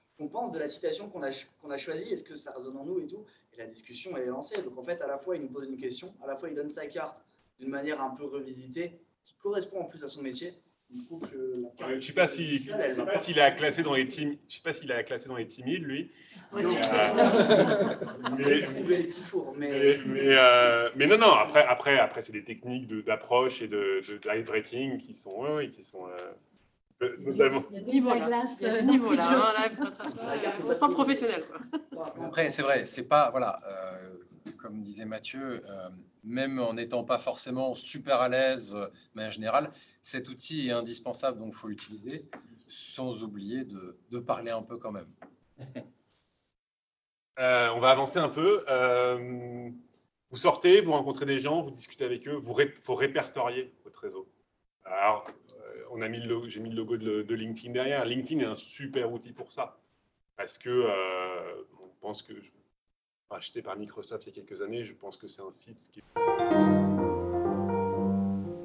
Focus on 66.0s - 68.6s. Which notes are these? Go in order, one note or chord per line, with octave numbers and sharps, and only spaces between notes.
A#4
G4
F4
G2 D#3 G3 D#4
F2 F3 A#4
F4
G2 F3 G4
A#4
G2 G3
F3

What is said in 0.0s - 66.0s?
qu'on pense de la citation qu'on a, qu'on a choisie, est-ce que ça résonne en nous et tout. Et la discussion, elle est lancée. Donc en fait, à la fois, il nous pose une question, à la fois, il donne sa carte d'une manière un peu revisitée, qui correspond en plus à son métier. Je Euh, Je ne sais pas si- s'il est classé dans les timides. Je sais pas s'il est classé dans les timides, lui. Ouais, Mais, euh, fours, euh, non, non. Après, après, après, c'est des techniques de- d'approche et de, de, de breaking qui sont, ouais, qui sont euh, notamment. Il y a des niveaux là. Il y a des niveaux là. hein, professionnel. quoi. Après, c'est vrai, c'est pas voilà. euh, comme disait Mathieu, euh, même en n'étant pas forcément super à l'aise, mais en général, cet outil est indispensable, donc il faut l'utiliser, sans oublier de, de parler un peu quand même. Euh, on va avancer un peu. Euh, vous sortez, vous rencontrez des gens, vous discutez avec eux, vous ré- faut répertorier votre réseau. Alors, on a mis le j'ai mis le logo de, LinkedIn derrière. LinkedIn est un super outil pour ça. Parce que euh, on pense que, acheté par Microsoft il y a quelques années, je pense que c'est un site qui